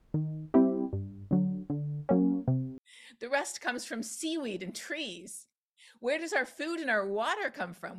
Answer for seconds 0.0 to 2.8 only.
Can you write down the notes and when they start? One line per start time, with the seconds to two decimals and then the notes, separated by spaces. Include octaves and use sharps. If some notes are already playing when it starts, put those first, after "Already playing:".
0.14 D#3
0.54 G3 C4 E4 G4
0.93 G2
1.31 D3 F#3
1.70 D3
2.09 F#3 A#3 C#4
2.48 C3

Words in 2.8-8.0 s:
The rest comes from seaweed and trees. Where does our food and our water come from?